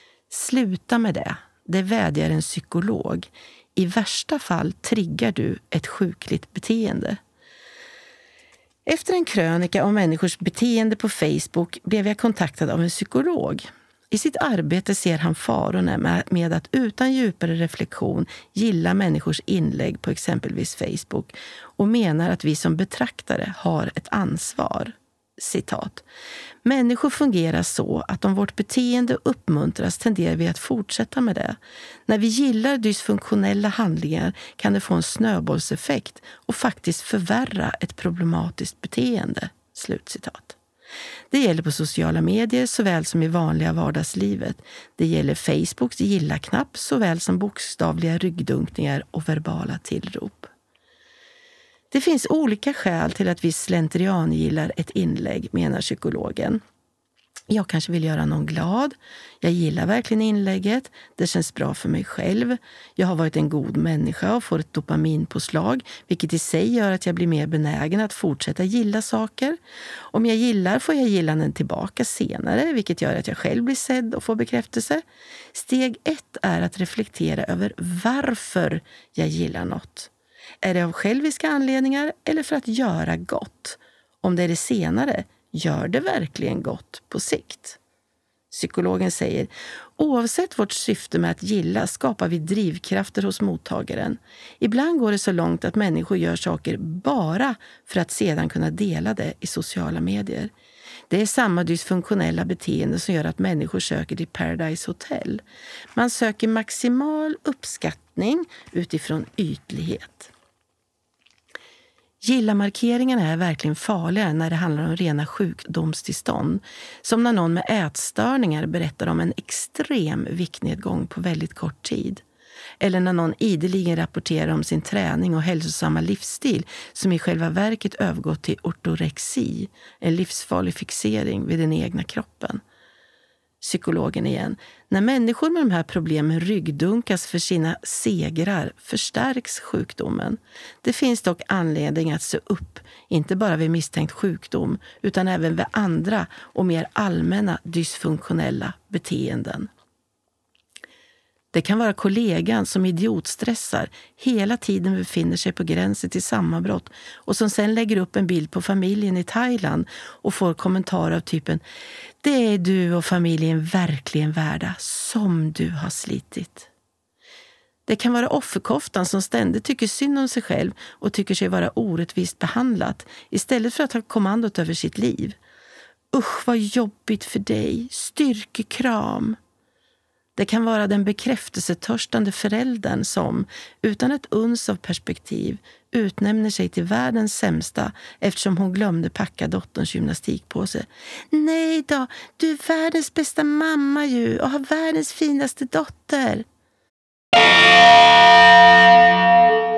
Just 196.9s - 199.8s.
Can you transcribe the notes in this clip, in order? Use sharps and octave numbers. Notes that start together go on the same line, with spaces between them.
A4 F5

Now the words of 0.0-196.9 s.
Sluta med det. Det vädjar en psykolog. I värsta fall triggar du ett sjukligt beteende. Efter en krönika om människors beteende på Facebook blev jag kontaktad av en psykolog. I sitt arbete ser han farorna med att utan djupare reflektion gilla människors inlägg på exempelvis Facebook och menar att vi som betraktare har ett ansvar citat. Människor fungerar så att om vårt beteende uppmuntras tenderar vi att fortsätta med det. När vi gillar dysfunktionella handlingar kan det få en snöbollseffekt och faktiskt förvärra ett problematiskt beteende. Slutcitat. Det gäller på sociala medier såväl som i vanliga vardagslivet. Det gäller Facebooks gilla-knapp såväl som bokstavliga ryggdunkningar och verbala tillrop. Det finns olika skäl till att vi slentrian gillar ett inlägg, menar psykologen. Jag kanske vill göra någon glad. Jag gillar verkligen inlägget. Det känns bra för mig själv. Jag har varit en god människa och får ett dopaminpåslag, vilket i sig gör att jag blir mer benägen att fortsätta gilla saker. Om jag gillar får jag gillanden tillbaka senare, vilket gör att jag själv blir sedd och får bekräftelse. Steg ett är att reflektera över varför jag gillar något. Är det av själviska anledningar eller för att göra gott? Om det är det senare, gör det verkligen gott på sikt? Psykologen säger, oavsett vårt syfte med att gilla skapar vi drivkrafter hos mottagaren. Ibland går det så långt att människor gör saker bara för att sedan kunna dela det i sociala medier. Det är samma dysfunktionella beteende som gör att människor söker till Paradise Hotel. Man söker maximal uppskattning utifrån ytlighet. Gilla-markeringarna är verkligen farliga när det handlar om rena sjukdomstillstånd. Som när någon med ätstörningar berättar om en extrem viktnedgång på väldigt kort tid. Eller när någon ideligen rapporterar om sin träning och hälsosamma livsstil som i själva verket övergått till ortorexi, en livsfarlig fixering vid den egna kroppen psykologen igen. När människor med de här problemen ryggdunkas för sina segrar förstärks sjukdomen. Det finns dock anledning att se upp, inte bara vid misstänkt sjukdom, utan även vid andra och mer allmänna dysfunktionella beteenden. Det kan vara kollegan som idiotstressar, hela tiden befinner sig på gränsen till sammanbrott och som sen lägger upp en bild på familjen i Thailand och får kommentarer av typen “Det är du och familjen verkligen värda, som du har slitit”. Det kan vara offerkoftan som ständigt tycker synd om sig själv och tycker sig vara orättvist behandlat istället för att ha kommandot över sitt liv. Usch vad jobbigt för dig, styrkekram. Det kan vara den bekräftelsetörstande föräldern som, utan ett uns av perspektiv, utnämner sig till världens sämsta eftersom hon glömde packa dotterns gymnastikpåse. Nej då, du är världens bästa mamma ju och har världens finaste dotter.